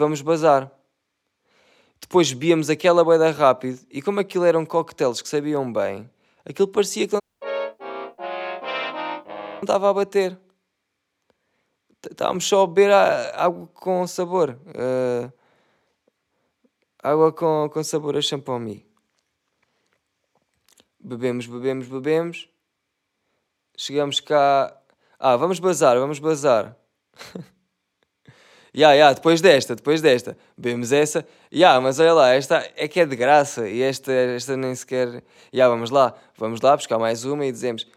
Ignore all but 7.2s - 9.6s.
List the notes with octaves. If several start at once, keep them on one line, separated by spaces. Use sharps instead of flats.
A3 D#4 G#4 A#4 C#5
E3 A#3 C4 C#4 G4
F#3 G#3 F4
D#3 E3 G3 A#3 C4
A#2 F3 C4 D4 D#4
E2 G#2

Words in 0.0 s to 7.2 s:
vamos bazar. Depois bebíamos aquela beira rápido e como aquilo eram coquetéis que sabiam bem, aquilo parecia que não